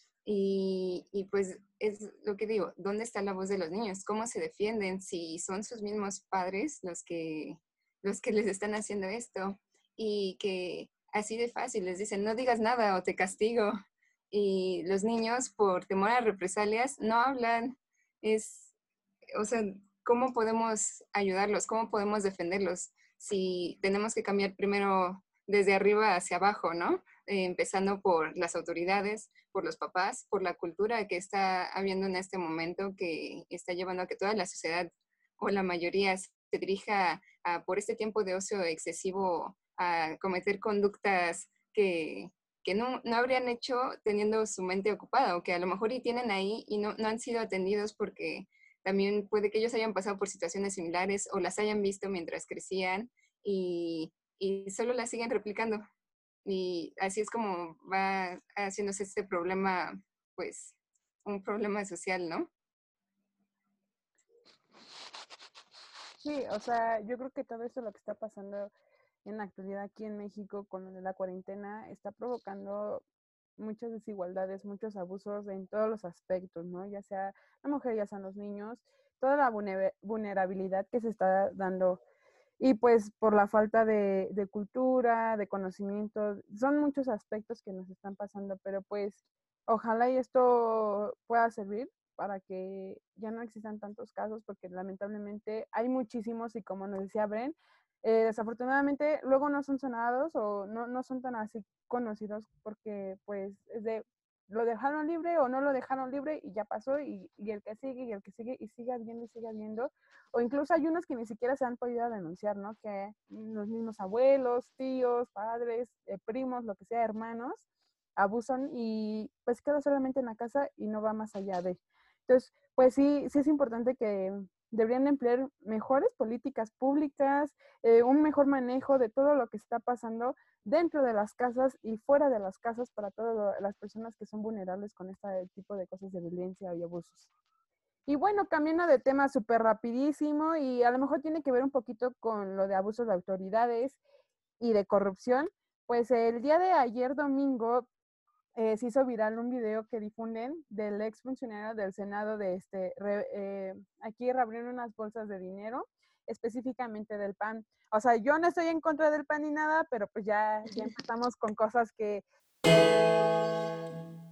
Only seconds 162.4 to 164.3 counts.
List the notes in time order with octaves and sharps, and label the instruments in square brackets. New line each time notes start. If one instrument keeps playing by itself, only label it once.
[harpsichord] E3 [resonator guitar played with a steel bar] A3 G#4